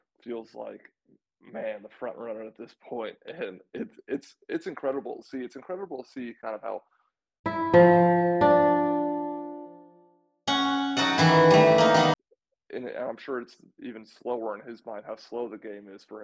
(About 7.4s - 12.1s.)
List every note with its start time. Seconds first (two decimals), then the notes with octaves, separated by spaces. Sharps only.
7.46 E4
7.74 F3
8.41 D4
10.47 C#4 F#5
10.97 F#3 D#4 F#4 A4 F#5
11.18 D#3 E3 E4
11.51 G3 A3
11.78 A#3 D#4
11.94 D#3 B3 D#4